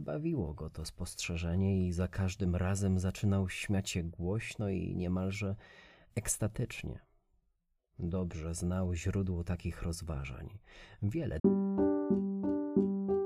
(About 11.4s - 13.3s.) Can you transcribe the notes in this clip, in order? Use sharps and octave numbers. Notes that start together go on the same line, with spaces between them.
G3
D4 G4
G3
D4 G4
G3
G4